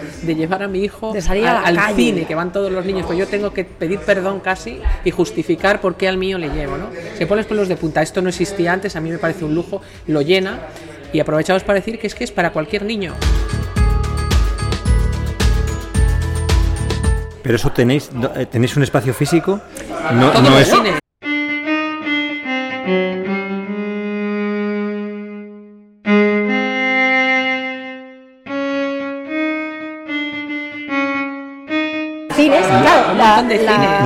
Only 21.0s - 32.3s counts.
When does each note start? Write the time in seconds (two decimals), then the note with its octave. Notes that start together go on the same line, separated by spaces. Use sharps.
21.23 D4
21.64 D#4
22.04 D4
22.44 C4
22.84 F#3
23.24 G3
23.65 G#3
26.05 G#3
26.47 C4
28.47 C#4
29.28 D#4
30.07 D4
30.47 D4
30.89 C#4
31.68 D#4